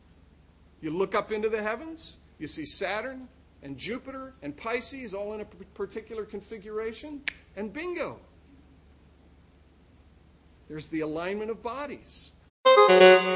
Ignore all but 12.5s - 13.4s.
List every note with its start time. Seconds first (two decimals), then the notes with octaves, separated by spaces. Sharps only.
12.66 C5
12.77 G#4
12.89 F#3
13.00 F#3